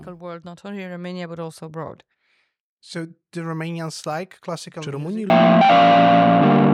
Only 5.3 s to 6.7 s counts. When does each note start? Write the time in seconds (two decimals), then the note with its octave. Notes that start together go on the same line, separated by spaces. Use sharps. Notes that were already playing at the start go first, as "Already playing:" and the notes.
Already playing: A2 F3 A#3 E5 G5
5.61 G5
5.69 A#2 F3 C#4 D5 F5
6.41 D3 G3 A#3